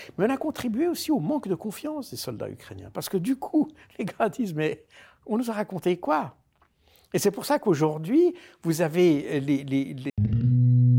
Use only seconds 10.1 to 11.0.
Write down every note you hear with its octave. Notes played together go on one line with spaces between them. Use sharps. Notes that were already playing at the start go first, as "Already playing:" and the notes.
G#2
A2
A#2
B2